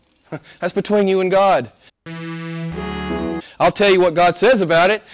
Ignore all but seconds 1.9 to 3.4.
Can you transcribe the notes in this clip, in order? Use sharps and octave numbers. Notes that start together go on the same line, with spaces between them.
E3
D2 F#3 G#4
E2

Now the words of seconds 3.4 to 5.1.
I'll tell you what God says about it.